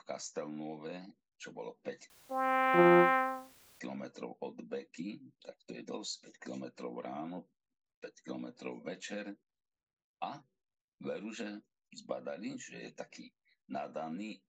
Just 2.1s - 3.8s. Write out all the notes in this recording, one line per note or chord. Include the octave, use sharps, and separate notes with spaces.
C4
F3